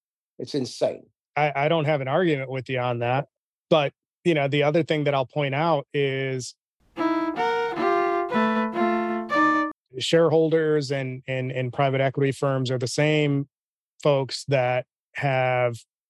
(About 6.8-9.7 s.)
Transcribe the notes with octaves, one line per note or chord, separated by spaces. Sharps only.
D#4 E4
A#4 F#5
F4 G4
A3 B4
A3 F4
D#4 D5